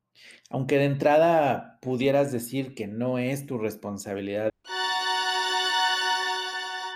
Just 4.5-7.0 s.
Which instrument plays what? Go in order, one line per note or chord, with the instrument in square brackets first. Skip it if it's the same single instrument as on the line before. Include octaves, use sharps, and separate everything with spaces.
[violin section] F#4 A#5 F#6 A6